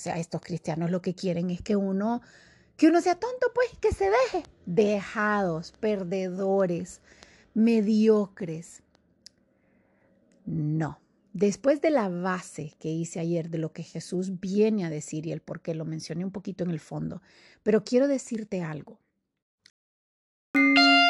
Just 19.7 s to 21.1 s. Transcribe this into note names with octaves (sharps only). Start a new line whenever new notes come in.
C#4 C7
F5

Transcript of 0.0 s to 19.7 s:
sea, estos cristianos lo que quieren es que uno que uno sea tonto, pues, que se deje. Dejados, perdedores, mediocres. No. Después de la base que hice ayer de lo que Jesús viene a decir y el por qué lo mencioné un poquito en el fondo, pero quiero decirte algo.